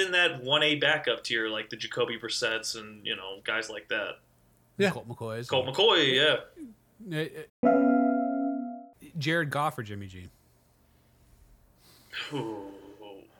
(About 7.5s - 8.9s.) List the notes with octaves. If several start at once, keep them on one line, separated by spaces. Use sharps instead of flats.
B3 C#4 E5 F5